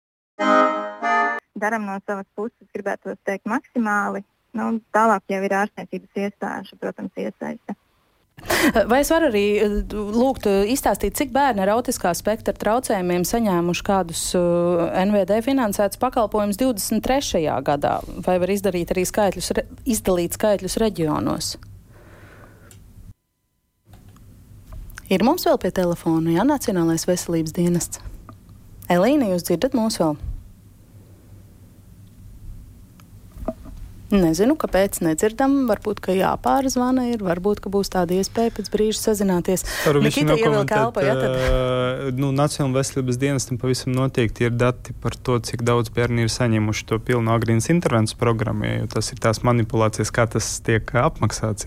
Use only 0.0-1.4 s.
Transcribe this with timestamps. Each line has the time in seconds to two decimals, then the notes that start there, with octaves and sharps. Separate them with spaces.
0.39 G#3 C4 D#4 G#4 D#5
1.01 A#3 D4 G#4 D5